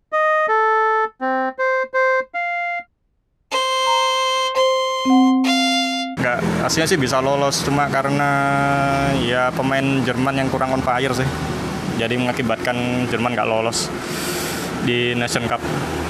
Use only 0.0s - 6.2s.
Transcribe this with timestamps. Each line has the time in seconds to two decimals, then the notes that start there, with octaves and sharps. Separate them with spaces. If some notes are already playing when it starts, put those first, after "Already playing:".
0.12 D#5
0.48 A4
1.21 C4
1.59 C5
1.94 C5
2.34 F5
3.51 C5
3.86 A#5
4.56 C5 C6
5.05 C4 F#5
5.44 F5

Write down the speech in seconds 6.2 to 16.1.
nggak aslinya sih bisa lolos. Cuma karena ya pemain Jerman yang kurang on fire sih. Jadi mengakibatkan Jerman nggak lolos di Nation Cup.